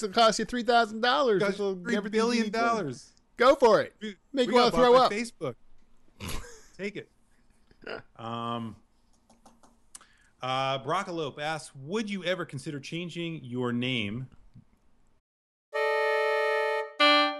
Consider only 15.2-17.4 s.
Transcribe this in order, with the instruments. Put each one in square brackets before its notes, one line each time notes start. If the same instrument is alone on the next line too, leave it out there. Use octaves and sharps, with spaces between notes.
[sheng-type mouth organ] A4 D5 D#5
[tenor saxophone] D4 [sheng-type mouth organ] G5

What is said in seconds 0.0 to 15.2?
It'll cost you three thousand dollars. Three billion dollars. Go for it. Make We you want to throw up. Facebook. Take it. Um, uh, Broccolope asks, "Would you ever consider changing your name